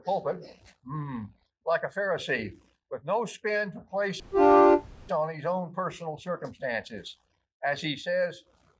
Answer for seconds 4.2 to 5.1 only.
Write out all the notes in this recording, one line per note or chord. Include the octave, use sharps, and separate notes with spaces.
D4 F4 G4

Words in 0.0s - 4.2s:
pulpit, mm, like a Pharisee, with no spin to place